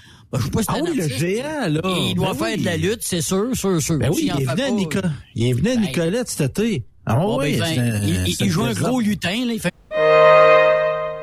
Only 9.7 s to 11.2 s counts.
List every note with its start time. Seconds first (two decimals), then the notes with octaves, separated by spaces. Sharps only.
9.94 D#3 C5 D#5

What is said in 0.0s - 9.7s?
Ben, je sais pas si Ah oui, le géant, là. Il doit Ben faire oui. de la lutte, c'est sûr, sûr, sûr. Ben oui, il en est venu à pas, Nico- euh, il est venu à Ben, Nicolette cet été. Ah oui, ben, il, un- il- c'est il joue un gros lutin, là, il fait